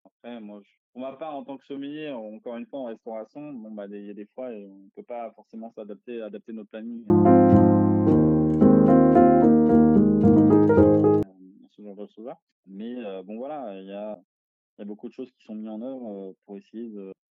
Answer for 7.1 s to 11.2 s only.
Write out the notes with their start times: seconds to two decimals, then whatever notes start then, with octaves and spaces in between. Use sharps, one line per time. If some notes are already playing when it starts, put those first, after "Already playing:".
Already playing: G#2 F3
7.25 C4 F4
7.52 G#2 F3
8.07 D#2 D#3
8.61 D#2 D#3 G#3 C4
8.88 C4 F4
9.15 D#2 D#3 C4 F4
9.42 A#3 D#4
9.69 D#2 D#3 A#3
9.96 G#3
10.23 G#2 D#3 A#3
10.36 A#3 D#4
10.50 D#4 G#4
10.69 A#4
10.77 G#2 D#3 G#4 C5
11.04 G#4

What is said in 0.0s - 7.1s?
Après, moi, je, pour ma part, en tant que sommelier, encore une fois, en restauration, bon, bah, il y a des fois, on peut pas forcément s'adapter, adapter notre planning